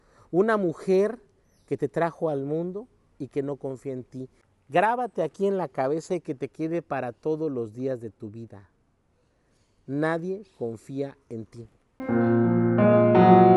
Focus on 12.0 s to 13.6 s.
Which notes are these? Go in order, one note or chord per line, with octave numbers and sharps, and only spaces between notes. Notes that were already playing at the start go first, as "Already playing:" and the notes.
Already playing: C4
A#2
F3
A#2 G#3
F3 F#3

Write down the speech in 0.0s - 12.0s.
Una mujer que te trajo al mundo y que no confía en ti. Grábate aquí en la cabeza y que te quede para todos los días de tu vida. Nadie confía en ti.